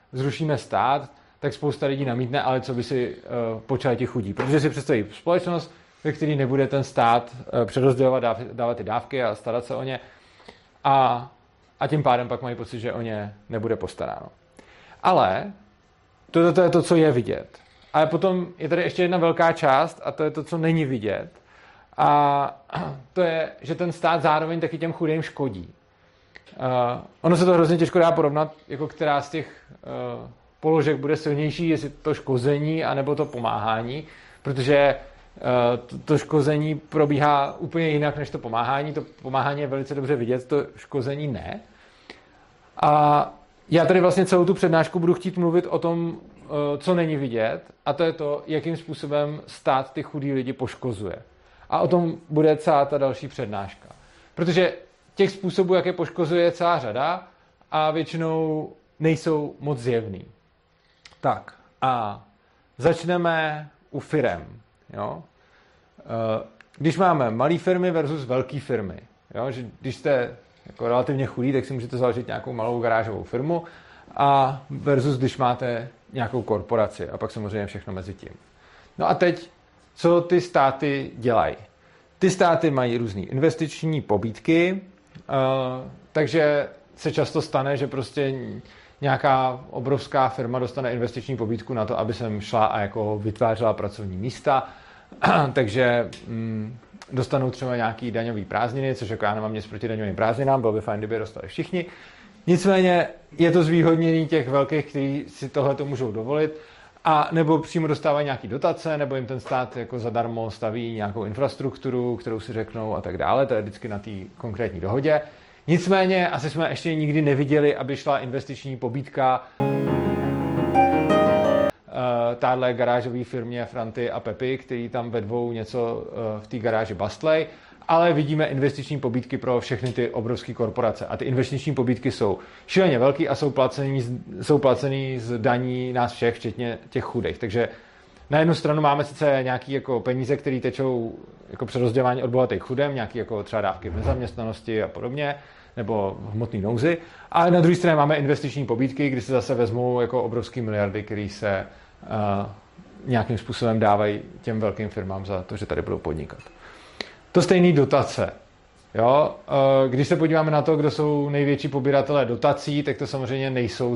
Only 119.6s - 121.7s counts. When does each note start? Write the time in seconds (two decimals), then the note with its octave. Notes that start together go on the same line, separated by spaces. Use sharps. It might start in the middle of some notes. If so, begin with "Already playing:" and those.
Already playing: C#3 G#3 G#5
119.70 E3
119.87 F2
120.05 G#3
120.22 C#3
120.40 E3
120.57 F2
120.74 C#4 G5
120.92 D#3
121.10 G#3 D#5
121.26 G#2
121.44 C#4 D5